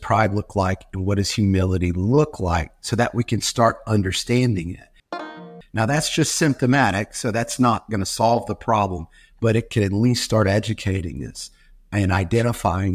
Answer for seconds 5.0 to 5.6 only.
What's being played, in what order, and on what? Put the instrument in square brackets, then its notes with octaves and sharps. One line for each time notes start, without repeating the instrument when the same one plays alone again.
[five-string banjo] F4
[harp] A#3 [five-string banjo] D#4
[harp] F3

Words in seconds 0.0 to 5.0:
pride look like and what does humility look like so that we can start understanding it.